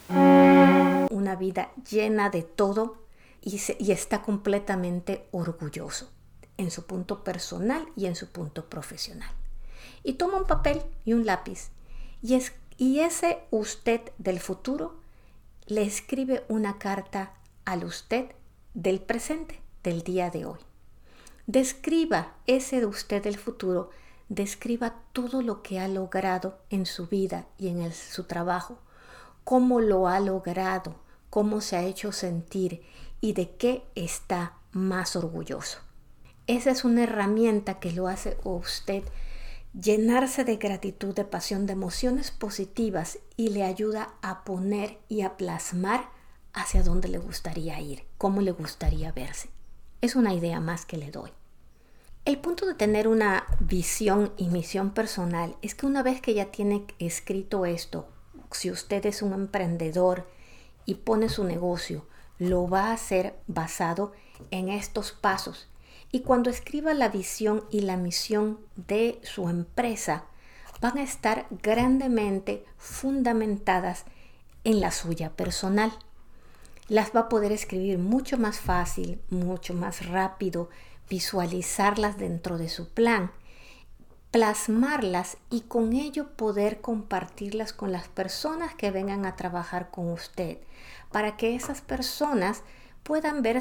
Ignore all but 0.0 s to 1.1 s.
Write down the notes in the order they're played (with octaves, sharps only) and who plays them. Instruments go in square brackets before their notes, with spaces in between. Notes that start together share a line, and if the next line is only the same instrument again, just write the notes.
[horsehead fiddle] F#3 C#4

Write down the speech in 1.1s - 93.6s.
una vida llena de todo y, está completamente orgulloso en su punto personal y en su punto profesional. Y toma un papel y un lápiz y, es, ese usted del futuro le escribe una carta al usted del presente, del día de hoy. Describa ese usted del futuro, describa todo lo que ha logrado en su vida y en su trabajo, cómo lo ha logrado, cómo se ha hecho sentir y de qué está más orgulloso. Esa es una herramienta que lo hace a usted llenarse de gratitud, de pasión, de emociones positivas y le ayuda a poner y a plasmar hacia dónde le gustaría ir, cómo le gustaría verse. Es una idea más que le doy. El punto de tener una visión y misión personal es que una vez que ya tiene escrito esto, si usted es un emprendedor y pone su negocio, lo va a hacer basado en estos pasos y cuando escriba la visión y la misión de su empresa, van a estar grandemente fundamentadas en la suya personal. Las va a poder escribir mucho más fácil, mucho más rápido, visualizarlas dentro de su plan, plasmarlas y con ello poder compartirlas con las personas que vengan a trabajar con usted, para que esas personas puedan ver